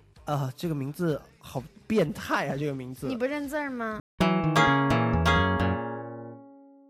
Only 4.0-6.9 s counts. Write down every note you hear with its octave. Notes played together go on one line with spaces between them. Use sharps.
E3 F#3
D#3
A#3 C#4 G#4
C#3
A#2 E3
E2
A#3 C#4 G#4
F#2
F#2 A#2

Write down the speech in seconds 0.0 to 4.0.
呃，这个名字好变态啊！这个名字你不认字吗？